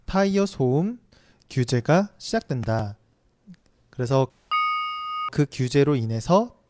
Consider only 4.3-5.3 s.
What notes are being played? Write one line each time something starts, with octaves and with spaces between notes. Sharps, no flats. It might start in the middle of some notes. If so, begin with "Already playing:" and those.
D#6 C#7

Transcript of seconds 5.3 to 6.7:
그 규제로 인해서